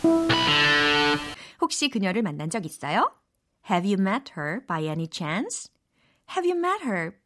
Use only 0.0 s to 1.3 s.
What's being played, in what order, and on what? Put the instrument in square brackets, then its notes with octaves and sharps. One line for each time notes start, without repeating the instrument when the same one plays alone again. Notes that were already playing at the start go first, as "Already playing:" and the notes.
[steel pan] E4
[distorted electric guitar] B1 B5
D3